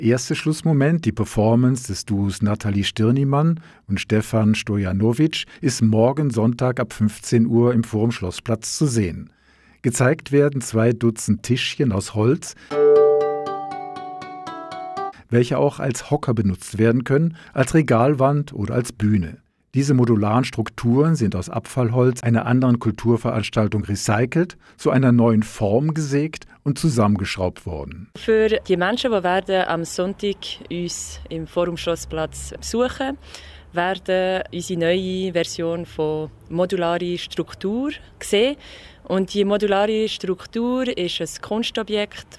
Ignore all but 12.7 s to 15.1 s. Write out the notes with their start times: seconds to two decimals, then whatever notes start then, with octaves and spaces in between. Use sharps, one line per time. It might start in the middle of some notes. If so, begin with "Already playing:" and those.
12.71 D3 G3 D4 A4
12.96 G4
13.21 G4
13.46 G4
13.71 F#4
13.96 F#4
14.22 F#4
14.47 E4
14.71 F#4
14.97 G4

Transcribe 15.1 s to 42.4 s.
welche auch als Hocker benutzt werden können, als Regalwand oder als Bühne. Diese modularen Strukturen sind aus Abfallholz einer anderen Kulturveranstaltung recycelt, zu einer neuen Form gesägt und zusammengeschraubt worden. Für die Menschen, die werden am Sonntag uns im Forum Schlossplatz besuchen, werden unsere neue Version von modulare Struktur sehen. Und die modulare Struktur ist ein Kunstobjekt,